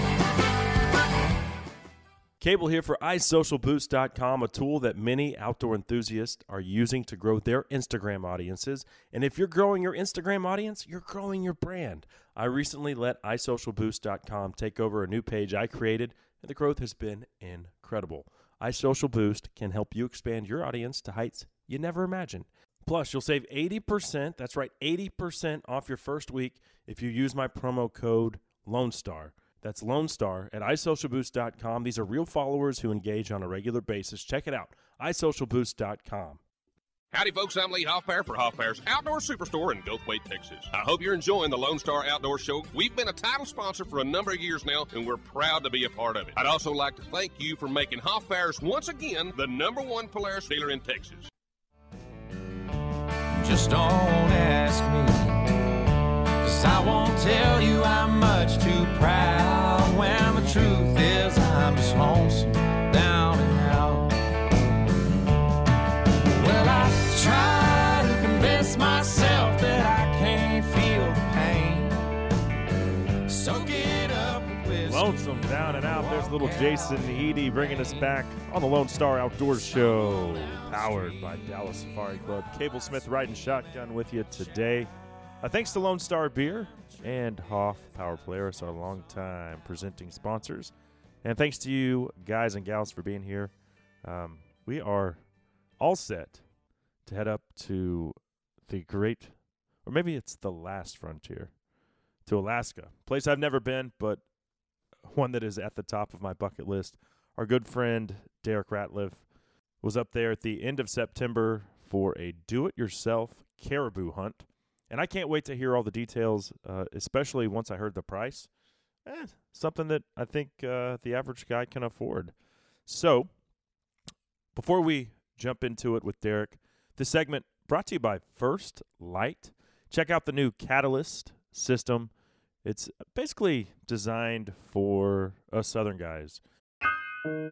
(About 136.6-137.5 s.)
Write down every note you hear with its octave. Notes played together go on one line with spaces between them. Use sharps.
D#6 F#6 G6 C7 D#7 E7
D#3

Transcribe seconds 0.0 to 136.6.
Cable here for iSocialBoost.com, a tool that many outdoor enthusiasts are using to grow their Instagram audiences. And if you're growing your Instagram audience, you're growing your brand. I recently let iSocialBoost.com take over a new page I created, and the growth has been incredible. iSocialBoost can help you expand your audience to heights you never imagined. Plus, you'll save 80%, that's right, 80% off your first week if you use my promo code Lone Star. That's Lone Star at iSocialBoost.com. These are real followers who engage on a regular basis. Check it out, iSocialBoost.com. Howdy, folks. I'm Lee Hoffpauir for Hoffpauir's Outdoor Superstore in Goldthwaite, Texas. I hope you're enjoying the Lone Star Outdoor Show. We've been a title sponsor for a number of years now, and we're proud to be a part of it. I'd also like to thank you for making Hoffpauir's once again the number one Polaris dealer in Texas. Just don't ask me. Cause I won't tell you I'm much too proud. When the truth is, I'm just lonesome down and out. Well, I try to convince myself that I can't feel pain. Soak it up with. Lonesome down and out. There's little Jason Eady bringing us back on the Lone Star Outdoors Show, powered by Dallas Safari Club. Cable Smith riding shotgun with you today. Uh, thanks to Lone Star Beer and Hoffpauir Polaris, our longtime presenting sponsors. And thanks to you guys and gals for being here. Um, we are all set to head up to the great, or maybe it's the last frontier, to Alaska. Place I've never been, but one that is at the top of my bucket list. Our good friend Derek Ratliff was up there at the end of September for a do it yourself caribou hunt. And I can't wait to hear all the details, uh, especially once I heard the price. Eh, something that I think uh, the average guy can afford. So, before we jump into it with Derek, this segment brought to you by First Light. Check out the new Catalyst system. It's basically designed for us Southern guys